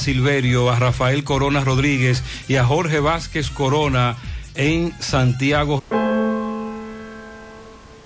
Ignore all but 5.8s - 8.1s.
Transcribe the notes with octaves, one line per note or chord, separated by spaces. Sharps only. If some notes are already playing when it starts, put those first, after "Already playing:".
A3 C5 G#5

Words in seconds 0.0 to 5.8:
Silverio, a Rafael Corona Rodríguez y a Jorge Vázquez Corona en Santiago